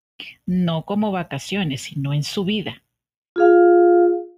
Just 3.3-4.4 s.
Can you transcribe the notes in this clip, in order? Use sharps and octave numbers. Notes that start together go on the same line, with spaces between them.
F4 G#4 F5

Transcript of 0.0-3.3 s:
No como vacaciones, sino en su vida.